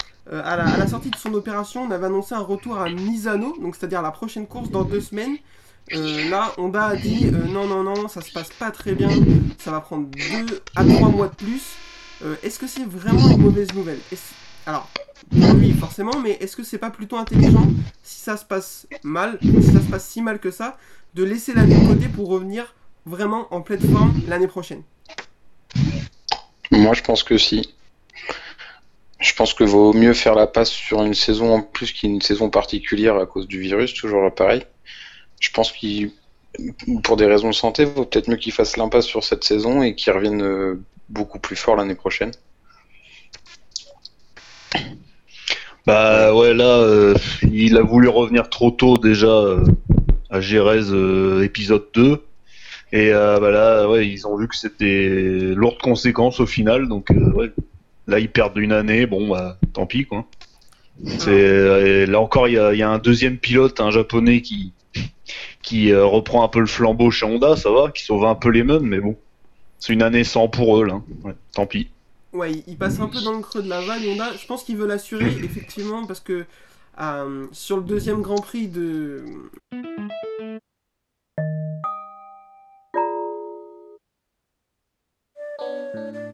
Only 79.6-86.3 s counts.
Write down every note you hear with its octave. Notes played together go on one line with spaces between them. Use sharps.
B3
E4
G#3
E5
A4
A3
D#3 D#5
G5 D#6
F4 G#4 D5 A#5
D5
B3 D4 C#5
A2 D4
D5